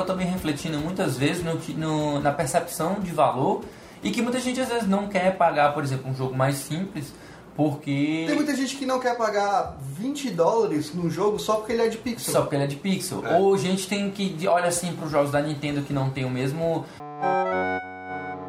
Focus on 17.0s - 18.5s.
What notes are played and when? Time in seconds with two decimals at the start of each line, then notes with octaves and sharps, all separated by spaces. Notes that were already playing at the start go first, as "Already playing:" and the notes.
Already playing: D3
17.22 F#3 G5
17.45 E5
17.51 F#2 F#5
17.81 F#2
18.09 D3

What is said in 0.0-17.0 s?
também refletindo muitas vezes no, no- na percepção de valor e que muita gente às vezes não quer pagar, por exemplo, um jogo mais simples, porque. Tem muita gente que não quer pagar 20 dólares num jogo só porque ele é de pixel. Só porque ele é de pixel. Ou gente tem que olha assim para os jogos da Nintendo que não tem o mesmo